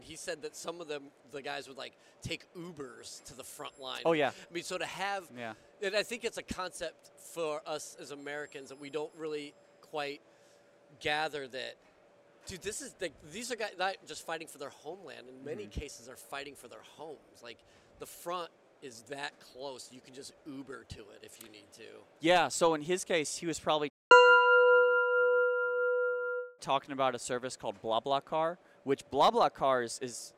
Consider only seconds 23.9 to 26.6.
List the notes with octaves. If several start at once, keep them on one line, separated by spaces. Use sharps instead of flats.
B4 F6